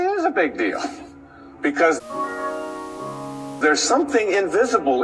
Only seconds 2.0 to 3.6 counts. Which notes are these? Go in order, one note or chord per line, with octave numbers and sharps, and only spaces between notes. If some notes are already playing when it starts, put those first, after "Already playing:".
Already playing: A#2 D#5
D#3 F#3 C#4 C#5
A#4
C#5
C#3 G#3 C#4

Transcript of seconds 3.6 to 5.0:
there's something invisible